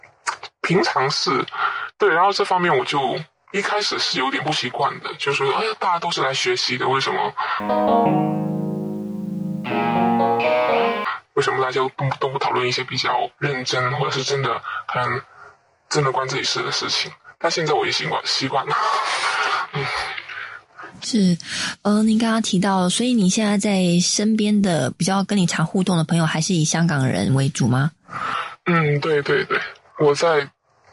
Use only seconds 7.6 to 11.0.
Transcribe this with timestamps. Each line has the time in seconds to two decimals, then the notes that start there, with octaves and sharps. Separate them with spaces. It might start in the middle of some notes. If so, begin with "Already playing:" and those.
Already playing: G#2
7.69 B3 D#4
7.87 A#3 C#4
8.06 D#3 F#3
9.66 B2
9.70 A#2 E3 G#3
9.95 F#3 A#3
10.19 A#3 C#4
10.39 C#3
10.44 B2 B3 D#4
10.69 A#3 C#4
10.81 G#3